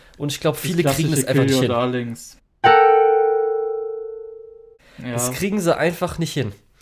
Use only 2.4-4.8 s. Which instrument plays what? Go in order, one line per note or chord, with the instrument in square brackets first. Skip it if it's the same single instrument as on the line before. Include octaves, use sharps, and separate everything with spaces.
[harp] A4 A#4 F#5 G5